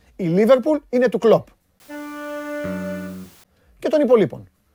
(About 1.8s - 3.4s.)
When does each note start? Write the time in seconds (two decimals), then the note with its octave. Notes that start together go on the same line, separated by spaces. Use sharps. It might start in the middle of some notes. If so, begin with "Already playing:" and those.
1.90 D4
2.64 F#2